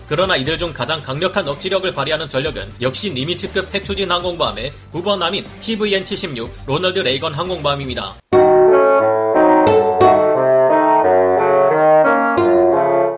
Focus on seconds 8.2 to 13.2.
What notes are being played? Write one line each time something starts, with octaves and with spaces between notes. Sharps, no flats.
D#3 F#4
A3 C#4
A2
F#3 C4 D#4
F#2 A4
D#3 A3 F#4
C3
D#3 A3 D#4
F#2
C#3 F#3 A3
D#3
A#3 C#4
F#2 F4
C#3 F3 A3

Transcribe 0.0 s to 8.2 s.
그러나 이들 중 가장 강력한 억지력을 발휘하는 전력은 역시 니미츠급 핵추진 항공모함의 9번함인 CVN-76 로널드 레이건 항공모함입니다.